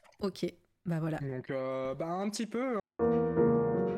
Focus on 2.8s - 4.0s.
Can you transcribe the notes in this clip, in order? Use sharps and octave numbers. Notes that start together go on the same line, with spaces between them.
E2 A#3
C#3 F3 G#3 A#3
F#3